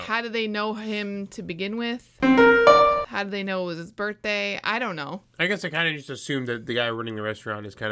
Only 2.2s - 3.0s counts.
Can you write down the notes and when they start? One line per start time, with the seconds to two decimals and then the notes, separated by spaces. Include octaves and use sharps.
2.22 C4
2.38 A#4
2.67 D5